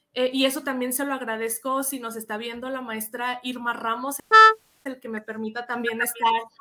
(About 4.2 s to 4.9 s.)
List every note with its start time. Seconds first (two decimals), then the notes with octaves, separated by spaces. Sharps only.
4.33 A4